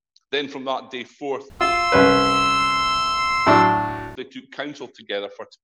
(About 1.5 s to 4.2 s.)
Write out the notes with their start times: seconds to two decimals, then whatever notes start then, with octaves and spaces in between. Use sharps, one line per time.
1.61 F4 C6 E6
1.92 C2 C#4 B4
3.46 A2 F#3 D4